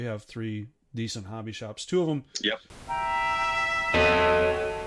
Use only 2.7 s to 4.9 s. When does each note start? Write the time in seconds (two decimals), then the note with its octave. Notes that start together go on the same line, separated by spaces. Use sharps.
2.88 E5 G5 A#5
3.94 E2 F#4 A4 C#5 D#5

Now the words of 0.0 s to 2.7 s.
have three decent hobby shops. Two of them, yep.